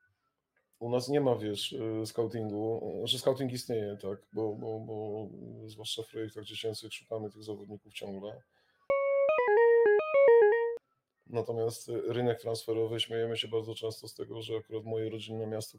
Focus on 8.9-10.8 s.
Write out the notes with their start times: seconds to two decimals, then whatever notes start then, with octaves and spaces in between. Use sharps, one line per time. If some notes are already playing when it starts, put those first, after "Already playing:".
Already playing: C#5
9.29 D#5
9.38 B4
9.48 G#4
9.57 A#4
9.86 G#4
9.99 D#5
10.14 C#5
10.28 A#4
10.42 G#4
10.52 A#4